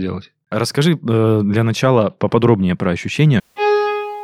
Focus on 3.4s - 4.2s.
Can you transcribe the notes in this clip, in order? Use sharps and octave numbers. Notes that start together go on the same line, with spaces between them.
G#4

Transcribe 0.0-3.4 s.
делать. Расскажи э, для начала поподробнее про ощущение,